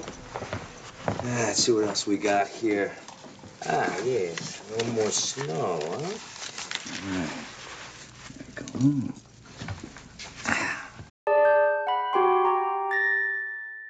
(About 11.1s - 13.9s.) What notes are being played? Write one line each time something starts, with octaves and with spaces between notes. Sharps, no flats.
G#4 D5 A5
G6
F#5 B5
F#4 G4 G5 C6
G4 G5 A#5
A6 A#6